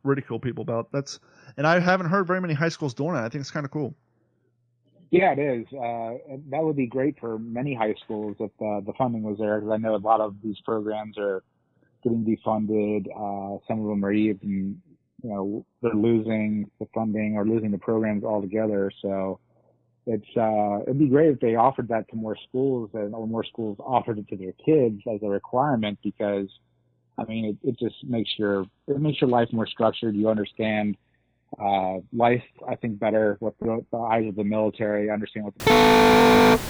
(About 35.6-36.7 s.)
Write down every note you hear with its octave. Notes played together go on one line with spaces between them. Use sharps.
B3 A4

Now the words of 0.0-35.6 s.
ridicule people about. That's and I haven't heard very many high schools doing that. I think it's kind of cool. Yeah, it is. Uh, that would be great for many high schools if uh, the funding was there, because I know a lot of these programs are getting defunded. Uh, some of them are even, you know, they're losing the funding or losing the programs altogether. So it's uh, it'd be great if they offered that to more schools and or more schools offered it to their kids as a requirement because. I mean, it, it just makes your it makes your life more structured. You understand uh, life, I think, better with the, the eyes of the military, understand what the